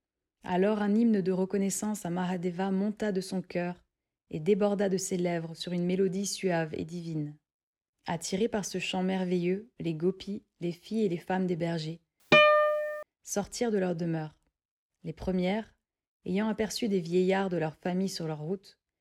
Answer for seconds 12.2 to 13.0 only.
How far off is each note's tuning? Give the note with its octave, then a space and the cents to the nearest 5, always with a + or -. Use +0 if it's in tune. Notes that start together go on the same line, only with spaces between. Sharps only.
D5 +45